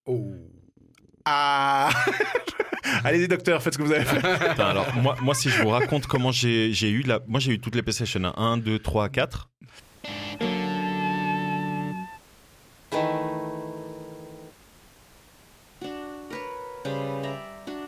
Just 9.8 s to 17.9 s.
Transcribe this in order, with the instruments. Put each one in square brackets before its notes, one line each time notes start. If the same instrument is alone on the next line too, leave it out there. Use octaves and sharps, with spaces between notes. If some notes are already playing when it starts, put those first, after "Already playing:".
[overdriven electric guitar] G#2 D4
[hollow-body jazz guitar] F#2 F#3 A#3 [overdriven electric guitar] D3 [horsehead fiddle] A5
[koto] D#3 E3 A3 E4
[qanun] D4 F#4
A#4 B4 C#5
C#3 G3 B4 C5
D5 E5 A#5
D4 F#4